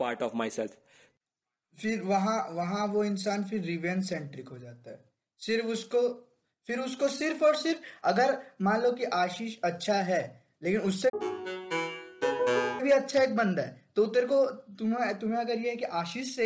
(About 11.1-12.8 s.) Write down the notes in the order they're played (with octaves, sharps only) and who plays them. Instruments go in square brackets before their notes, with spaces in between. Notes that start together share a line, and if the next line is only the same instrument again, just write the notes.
[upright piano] G#4
[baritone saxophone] G#2 [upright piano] F#4
[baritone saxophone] F#3
E3
[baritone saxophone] C#3 [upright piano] B4
[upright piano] B4
[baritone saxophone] B2
[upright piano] G#4